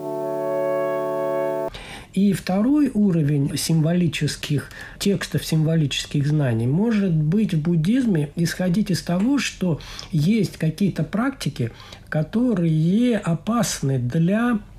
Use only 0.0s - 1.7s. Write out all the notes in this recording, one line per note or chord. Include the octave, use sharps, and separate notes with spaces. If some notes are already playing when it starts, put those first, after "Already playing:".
Already playing: D3 F#3 A3
C#5